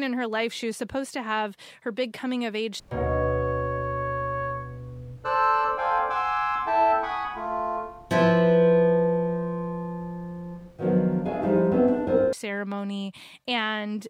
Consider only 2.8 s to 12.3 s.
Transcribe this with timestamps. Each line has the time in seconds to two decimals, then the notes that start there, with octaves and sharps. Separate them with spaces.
2.91 D2 B2 A#3 C#5 D#5
5.25 A4 C5 D5 E6 F#6
5.78 A4 C5 D5 F5 G5 G#5
6.10 F#5 G#5 C6 D6 E6
6.67 E4 A4 E5 G5 A5
7.03 F#5 G#5 B5 C#6 D#6
7.36 A3 F4
8.11 F3 E4 B4
10.79 D#3 F3 F#3 B3 D4 F4
11.25 C#3 A3 D4 G#4 F5 G#5
11.42 F3 G3 G#3 D#4 E4 G4
11.71 A3 B3 C4 D4 G#4
11.88 D4
12.07 C4 F4 G#4 A#4 C5